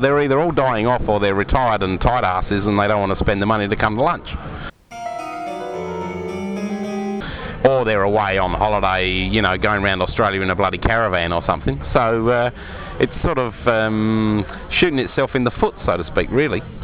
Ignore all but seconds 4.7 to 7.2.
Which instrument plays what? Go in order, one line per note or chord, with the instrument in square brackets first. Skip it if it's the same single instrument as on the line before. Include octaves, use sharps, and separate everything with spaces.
[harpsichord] A#3 [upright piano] F5
[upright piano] E5
[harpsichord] D#4 [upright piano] F#5
[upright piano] F5
[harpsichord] F#3 [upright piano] D5
[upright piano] B4
[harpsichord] F2 [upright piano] A4
[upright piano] A#4
[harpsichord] F#2 [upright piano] A4
[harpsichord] G3 [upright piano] A4
[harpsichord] G#3 [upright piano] G#4
[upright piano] G4
[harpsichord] G#3 [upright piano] G4
[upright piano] G4